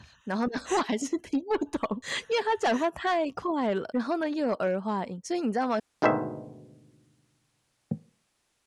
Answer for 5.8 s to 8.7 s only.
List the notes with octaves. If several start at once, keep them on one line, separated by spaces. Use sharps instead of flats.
D2 G#2 B2 D#3 C5 E5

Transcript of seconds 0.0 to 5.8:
然后呢， 我还是听不懂，因为他讲话太快了，然后呢又有儿化音，所以你知道吗？